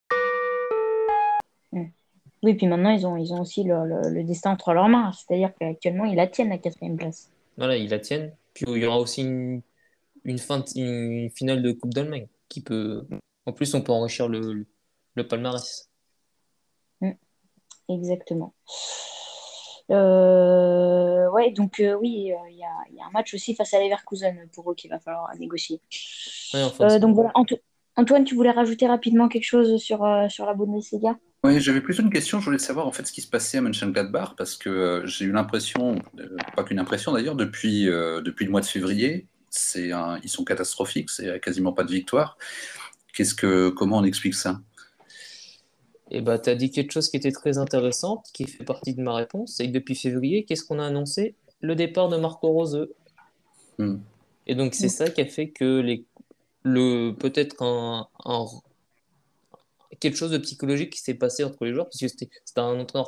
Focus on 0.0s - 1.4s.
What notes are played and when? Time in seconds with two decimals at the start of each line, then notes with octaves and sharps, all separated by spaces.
0.10 B4 D6 A#6
0.71 A4
1.09 G#5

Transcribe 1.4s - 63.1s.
Oui, puis maintenant, ils ont, ils ont aussi le, le- le destin entre leurs mains. C'est-à-dire qu'actuellement, ils la tiennent la quatrième place. Voilà, ils la tiennent. Puis il y aura aussi une, une, fin de- une finale de Coupe d'Allemagne qui peut. En plus, on peut enrichir le, le palmarès. Exactement. Euh, ouais, donc euh, oui, euh, il y a, il y a un match aussi face à Leverkusen pour eux qu'il va falloir négocier. Ouais, enfin, Euh, donc voilà, Anto- Antoine, tu voulais rajouter rapidement quelque chose sur, euh, sur la Bundesliga? Oui, j'avais plutôt une question. Je voulais savoir en fait ce qui se passait à Mönchengladbach parce que euh, j'ai eu l'impression, euh, pas qu'une impression d'ailleurs, depuis, euh, depuis le mois de février, c'est un- ils sont catastrophiques, c'est quasiment pas de victoire. Qu'est-ce que, comment on explique ça? Et bah, tu as dit quelque chose qui était très intéressant, qui fait partie de ma réponse, c'est que depuis février, qu'est-ce qu'on a annoncé? Le départ de Marco Rose. Hmm. Et donc, c'est ça qui a fait que les, le, peut-être un, un- quelque chose de psychologique qui s'est passé entre les joueurs, parce que c'était un entraîneur